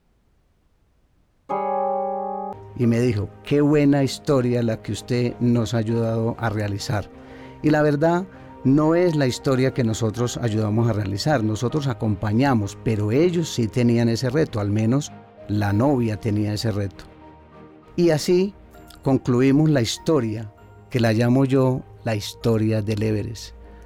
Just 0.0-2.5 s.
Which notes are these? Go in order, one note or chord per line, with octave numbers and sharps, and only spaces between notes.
G3 G#4 C#5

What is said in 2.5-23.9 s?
y me dijo, qué buena historia la que usted nos ha ayudado a realizar. Y la verdad, no es la historia que nosotros ayudamos a realizar, nosotros acompañamos, pero ellos sí tenían ese reto, al menos la novia tenía ese reto. Y así concluimos la historia, que la llamo yo la historia del Everest.